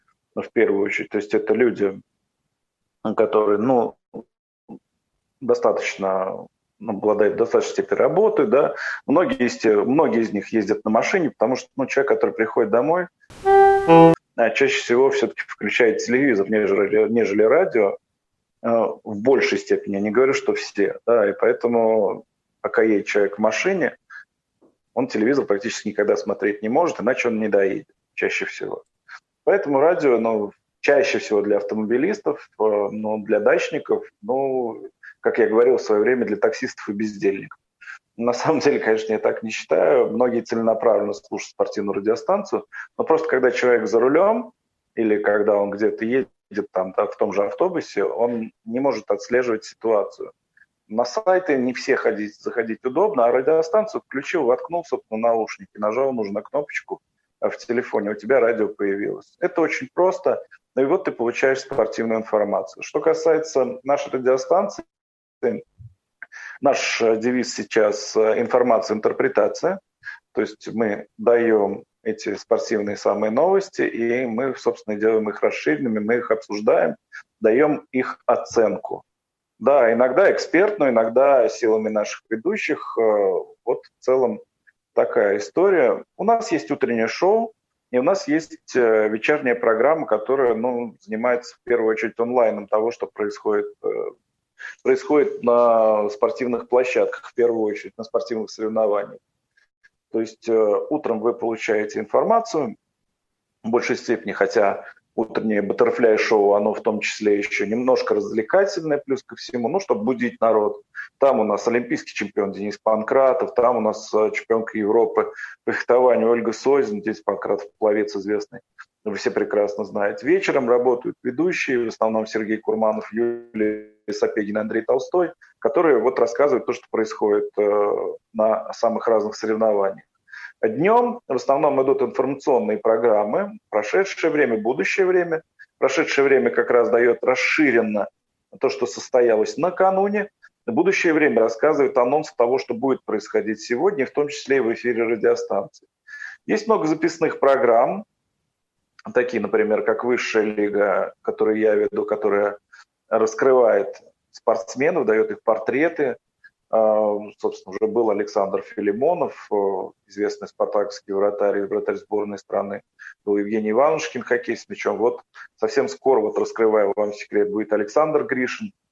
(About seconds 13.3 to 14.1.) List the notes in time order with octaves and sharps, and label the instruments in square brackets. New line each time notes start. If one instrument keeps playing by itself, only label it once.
[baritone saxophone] G4
E3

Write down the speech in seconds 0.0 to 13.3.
Ну, в первую очередь. То есть это люди, которые, ну, достаточно ну, обладают достаточной степени работы, да. Многие из, многие из них ездят на машине, потому что ну, человек, который приходит домой,